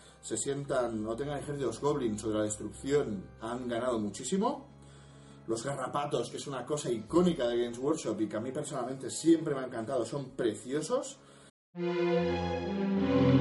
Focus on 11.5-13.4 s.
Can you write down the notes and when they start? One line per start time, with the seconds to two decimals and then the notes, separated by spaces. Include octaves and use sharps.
11.73 F3 F4 B4
12.17 F2 G#5
12.63 G3
12.93 F2 C3 C4 C#4 B4